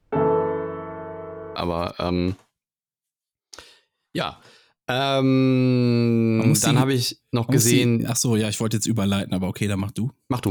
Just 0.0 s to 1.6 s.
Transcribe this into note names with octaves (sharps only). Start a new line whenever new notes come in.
F#2 E3 A4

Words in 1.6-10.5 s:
Aber ähm, ja. Ähm, dann habe ich noch gesehen. die- ach so ja ich wollte jetzt überleiten aber okay dann mach du Mach du